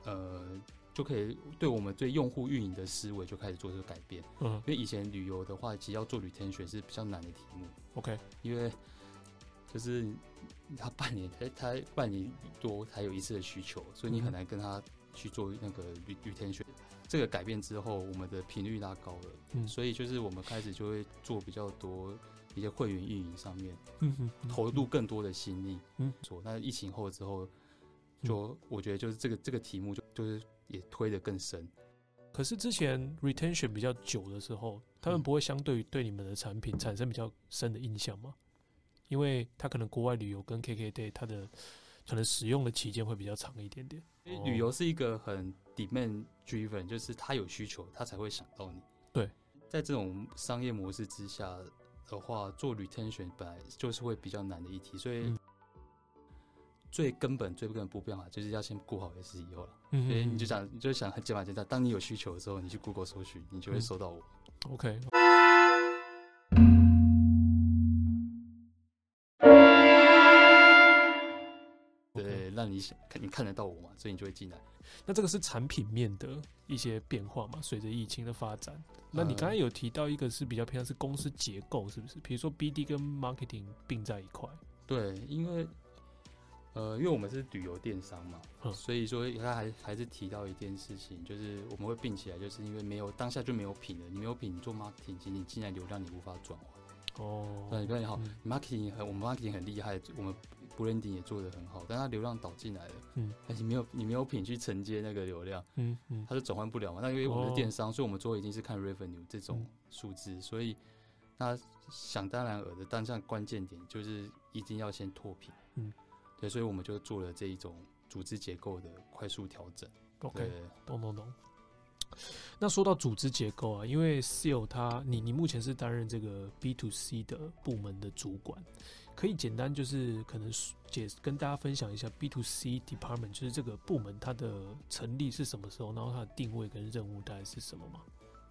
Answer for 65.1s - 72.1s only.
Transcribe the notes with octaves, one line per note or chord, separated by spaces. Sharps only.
F4 B4 A5 B5 E6
F2 A#3
C#4 D4 E4 A#4 D5 F5